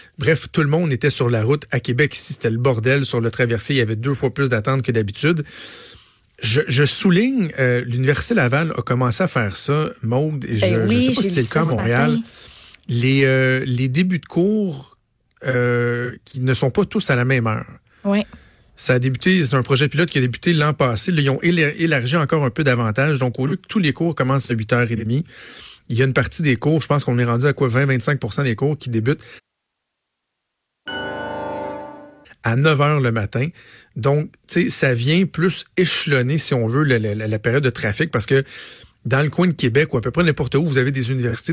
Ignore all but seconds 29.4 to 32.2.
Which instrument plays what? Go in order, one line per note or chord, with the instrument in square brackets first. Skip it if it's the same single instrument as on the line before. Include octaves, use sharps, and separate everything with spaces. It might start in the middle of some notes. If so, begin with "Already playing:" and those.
[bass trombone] D#2 [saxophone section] G#2 C3 [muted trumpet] D4 [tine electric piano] F#6